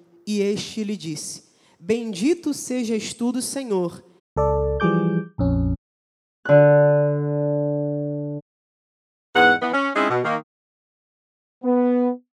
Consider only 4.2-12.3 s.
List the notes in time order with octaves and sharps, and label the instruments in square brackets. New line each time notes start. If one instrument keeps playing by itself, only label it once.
[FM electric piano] C#2 A4 D5
E3 F3 G3 G#4 D6 G6
A#1 F2 C#4
[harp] D3 F#6
[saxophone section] E2 G#2 B3 F#5
E3 B3
C#4
G#3 C4 C#4 D#4 E4 G#4
B2
D#3 A#3
[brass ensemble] B3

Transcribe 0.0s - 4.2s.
e este lhe disse: Bendito sejas tu Senhor,